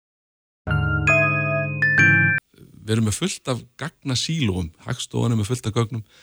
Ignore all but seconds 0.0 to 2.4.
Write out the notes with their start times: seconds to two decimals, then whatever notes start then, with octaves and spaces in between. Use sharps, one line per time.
0.67 D#2 G#2 D3 F6
1.07 C5 E5 D#6 G#6 D#7
1.82 A6
1.98 G#2 C#3 E3 G6 D7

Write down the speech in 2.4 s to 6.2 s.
við erum með fullt af gagna sílóum, hagstofan er með fullt af gögnum,